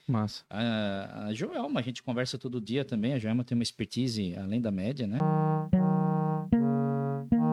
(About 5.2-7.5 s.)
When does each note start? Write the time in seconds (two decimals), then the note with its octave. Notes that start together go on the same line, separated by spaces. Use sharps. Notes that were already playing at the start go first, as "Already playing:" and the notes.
Already playing: D#3 F#3
5.72 D#3 F#3
6.52 C#3 A#3
7.31 D#3 A#3